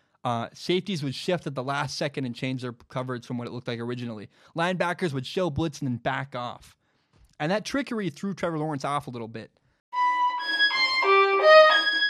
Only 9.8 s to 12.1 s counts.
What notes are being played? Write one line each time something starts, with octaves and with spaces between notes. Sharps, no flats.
B5
G#6
C6
G4
D#5
G#6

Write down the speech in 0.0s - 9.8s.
Uh, safeties would shift at the last second and change their coverage from what it looked like originally. Linebackers would show blitz and then back off. And that trickery threw Trevor Lawrence off a little bit.